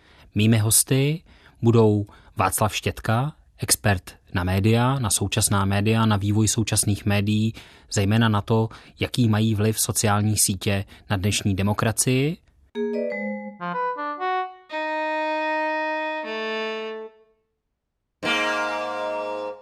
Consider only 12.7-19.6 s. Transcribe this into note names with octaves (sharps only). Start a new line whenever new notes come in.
A#3 G#4
B4 D5 D#5
G#3 C5
F3
B4
D4
F#4
D#4
A3
G#2 A#3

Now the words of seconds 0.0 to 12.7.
Mými hosty budou Václav Štětka, expert na média, na současná média, na vývoj současných médií, zejména na to, jaký mají vliv sociální sítě na dnešní demokracii.